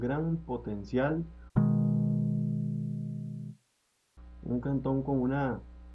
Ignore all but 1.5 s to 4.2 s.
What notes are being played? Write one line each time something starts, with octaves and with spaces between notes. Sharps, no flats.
B2 D#3 G#3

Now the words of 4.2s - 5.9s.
un cantón con una